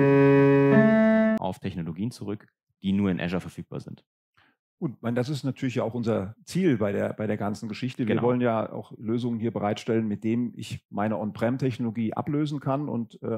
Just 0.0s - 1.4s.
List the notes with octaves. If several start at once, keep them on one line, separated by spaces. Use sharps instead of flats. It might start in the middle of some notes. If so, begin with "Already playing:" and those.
Already playing: C#3
A3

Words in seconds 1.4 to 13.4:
auf Technologien zurück, die nur in Azure verfügbar sind. Gut, das ist natürlich auch unser Ziel bei der, bei der ganzen Geschichte. Wir genau. wollen ja auch Lösungen hier bereitstellen, mit denen ich meine On-Prem-Technologie ablösen kann und äh,